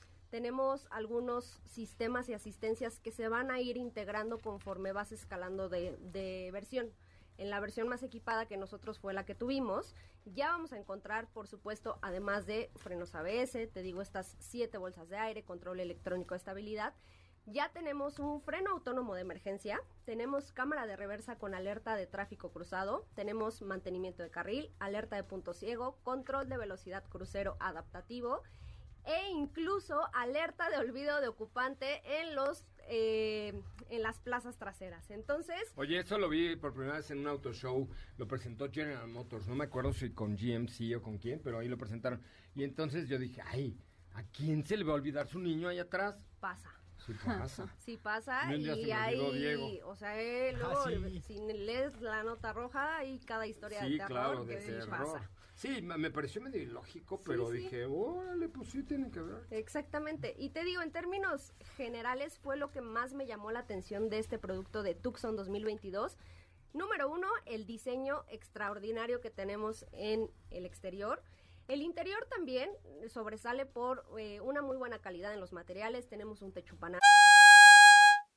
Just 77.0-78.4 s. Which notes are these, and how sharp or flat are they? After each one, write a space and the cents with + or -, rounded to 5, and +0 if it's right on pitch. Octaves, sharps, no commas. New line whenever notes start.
G#5 -15